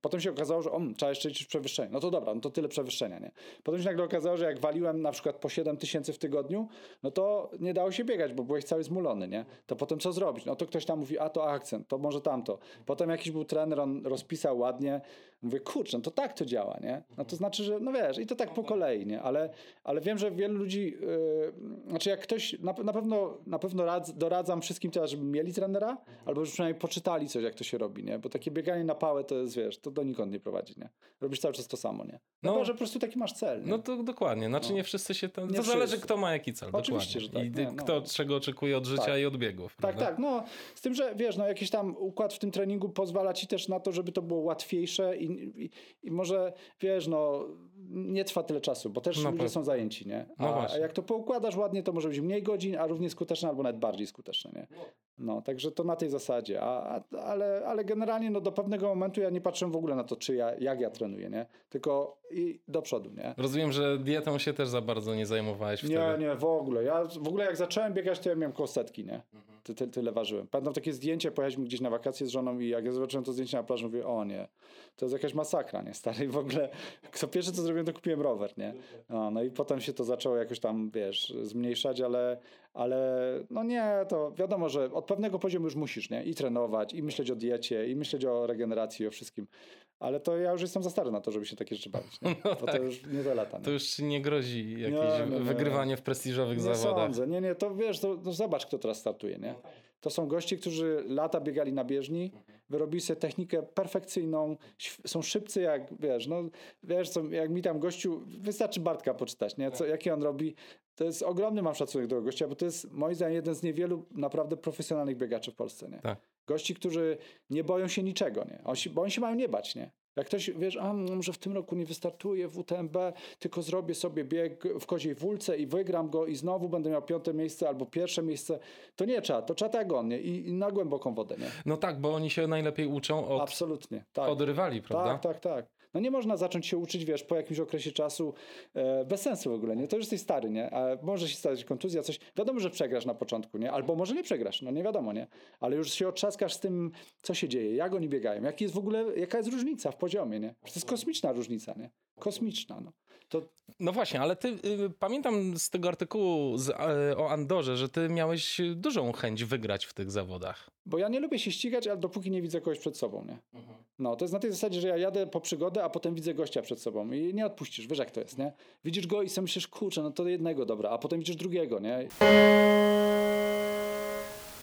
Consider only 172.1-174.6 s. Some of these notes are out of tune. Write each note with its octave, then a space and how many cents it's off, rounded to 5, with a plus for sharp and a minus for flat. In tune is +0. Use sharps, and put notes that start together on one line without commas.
G#3 +0 C#5 +0